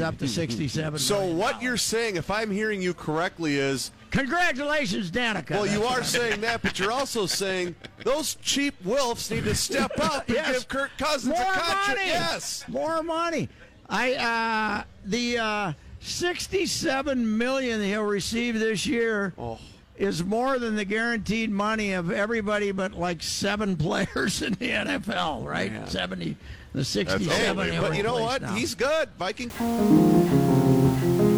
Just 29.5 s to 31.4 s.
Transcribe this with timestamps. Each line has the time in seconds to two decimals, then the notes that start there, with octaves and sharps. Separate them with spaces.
29.60 A#3
29.78 G#3
29.90 D#3
29.96 F3
30.14 F3
30.31 C#3
30.48 C3
30.67 C3
30.85 C3
31.02 F3
31.19 G#3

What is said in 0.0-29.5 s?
up to 67. So million what you're saying, if I'm hearing you correctly, is Congratulations, Danica. well, you are saying that, but you're also saying those cheap wilfs need to step up and Yes. give Kirk Cousins more a contract. money. Yes. more money. I uh, the uh, 67 million he'll receive this year. Oh. Is more than the guaranteed money of everybody but like seven players in the NFL, right? Seventy, the sixty-seven. unbelievable. But you know what? now. He's good. Viking